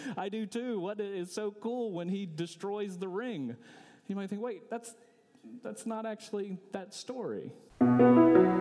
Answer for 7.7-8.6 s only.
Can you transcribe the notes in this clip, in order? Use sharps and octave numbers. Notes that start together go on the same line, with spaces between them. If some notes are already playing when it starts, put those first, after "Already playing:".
B2
B3
E4
F#3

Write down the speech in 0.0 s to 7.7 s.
I do too. What is so cool when he destroys the ring? You might think, wait, that's that's not actually that story.